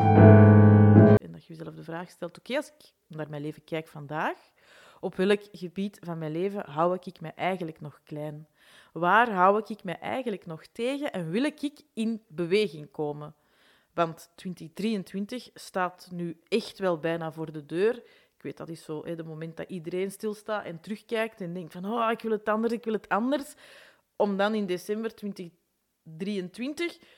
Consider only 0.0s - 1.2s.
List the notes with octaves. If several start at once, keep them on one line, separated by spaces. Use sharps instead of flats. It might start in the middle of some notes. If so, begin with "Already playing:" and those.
Already playing: G#2 E3 A3 F#5 G5
G#2 E3 A3
A2 E3 G#3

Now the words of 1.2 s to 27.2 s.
En dat je jezelf de vraag stelt: oké, als ik naar mijn leven kijk vandaag, op welk gebied van mijn leven hou ik mij eigenlijk nog klein? Waar hou ik mij eigenlijk nog tegen en wil ik in beweging komen? Want 2023 staat nu echt wel bijna voor de deur. Ik weet, dat is zo, hè, de moment dat iedereen stilstaat en terugkijkt en denkt van, oh, ik wil het anders, ik wil het anders. Om dan in december 2023